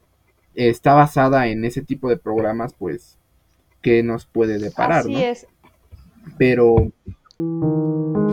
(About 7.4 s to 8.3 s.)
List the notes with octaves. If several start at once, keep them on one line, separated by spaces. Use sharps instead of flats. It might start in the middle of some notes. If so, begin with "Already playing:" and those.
Already playing: E3
D#3
G#3